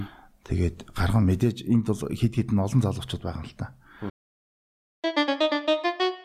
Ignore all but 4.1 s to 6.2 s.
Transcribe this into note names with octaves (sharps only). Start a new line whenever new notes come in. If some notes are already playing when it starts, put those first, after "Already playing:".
E4
D4
C#4
D#4
D4
D#4
F4
F#4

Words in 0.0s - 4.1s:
Тэгээд гарган мэдээж энд бол хэд хэдэн олон залуучууд байгаа юм л та.